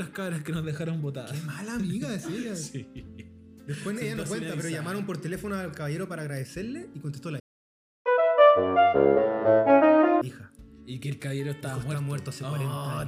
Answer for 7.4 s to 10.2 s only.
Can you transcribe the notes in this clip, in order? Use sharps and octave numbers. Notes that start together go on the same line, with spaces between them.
B4
E5
D5
F#2
F5
C#2
A2
A2
C#4
D#4
F4